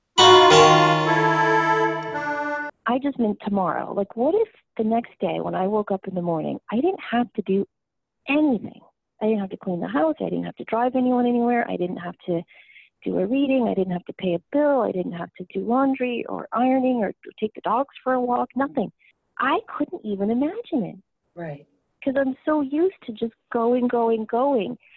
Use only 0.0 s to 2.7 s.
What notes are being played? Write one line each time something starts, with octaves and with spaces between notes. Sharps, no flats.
D#4 F4 F#4 B5
D#3 C#4 A5
E4 A4
D4